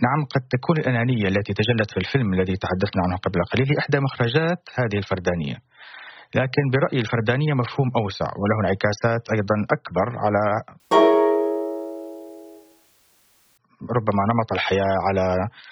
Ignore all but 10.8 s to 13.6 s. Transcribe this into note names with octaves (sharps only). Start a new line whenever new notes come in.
E4 G#4 A#4 C#5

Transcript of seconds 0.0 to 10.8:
نعم قد تكون الأنانية التي تجلت في الفيلم الذي تحدثنا عنه قبل قليل هي إحدى مخرجات هذه الفردانية. لكن برأيي الفردانية مفهوم أوسع وله انعكاسات أيضا أكبر على